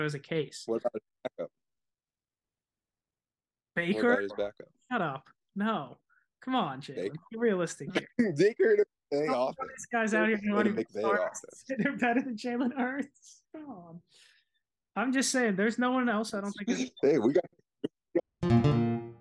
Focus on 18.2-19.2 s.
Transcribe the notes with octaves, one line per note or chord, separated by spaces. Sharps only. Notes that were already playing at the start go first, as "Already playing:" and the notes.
F3
A#2
G2
D3
A#2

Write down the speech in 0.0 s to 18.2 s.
has a case. What about his backup? Baker, about his backup? shut up. No, come on, Jalen. Be realistic here. Baker in a big Some of offense. These guys out here In a don't even McVay start. offense. They're better than Jalen Hurts. Come on. I'm just saying, there's no one else. I don't think Hey, we got. we